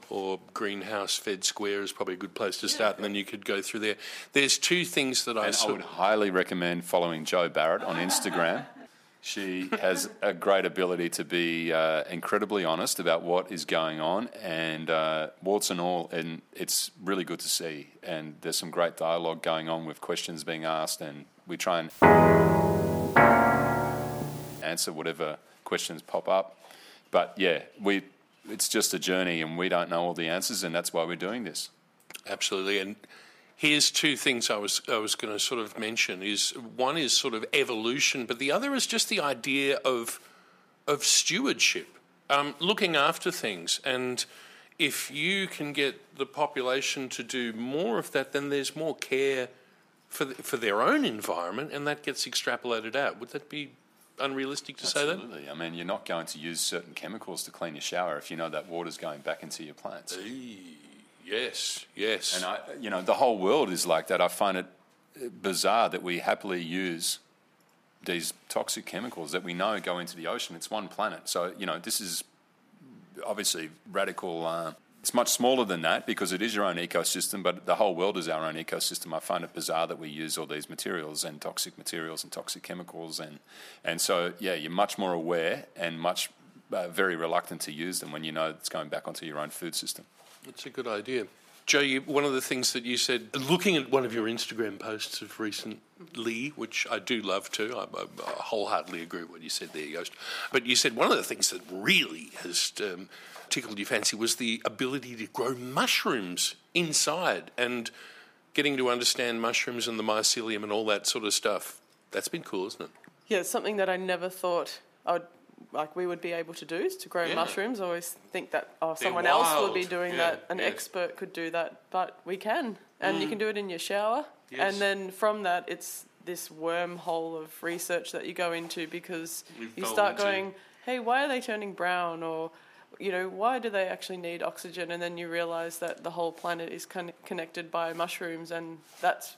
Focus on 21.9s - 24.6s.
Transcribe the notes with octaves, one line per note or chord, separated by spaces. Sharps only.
G1 E2 F#3 G#3 B4
D2 A#2 D3 A#3 C#4